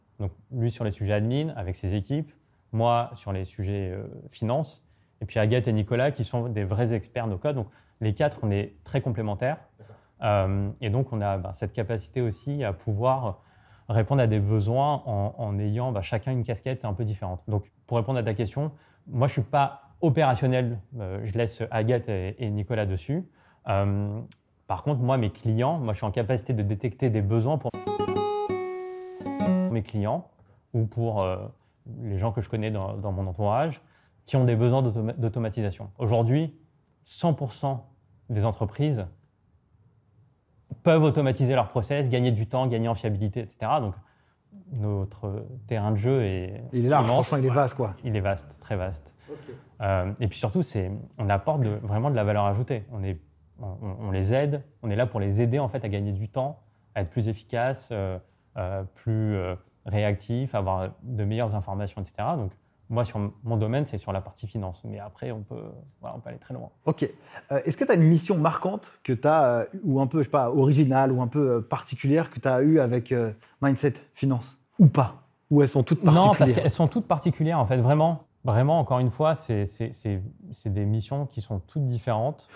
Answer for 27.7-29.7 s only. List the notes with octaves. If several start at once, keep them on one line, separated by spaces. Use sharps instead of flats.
F#4
G#4
G#4
F#4
G#4
F#4
D4
C#4
G#3
F#3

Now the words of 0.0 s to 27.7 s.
Donc, lui sur les sujets admin avec ses équipes, moi sur les sujets finance, et puis Agathe et Nicolas qui sont des vrais experts no code. Donc, les quatre, on est très complémentaires. et donc, on a bah, cette capacité aussi à pouvoir répondre à des besoins en, ayant bah, chacun une casquette un peu différente. Donc, pour répondre à ta question, moi, je ne suis pas opérationnel, euh, je laisse Agathe et, Nicolas dessus. Euh, par contre, moi, mes clients, moi, je suis en capacité de détecter des besoins pour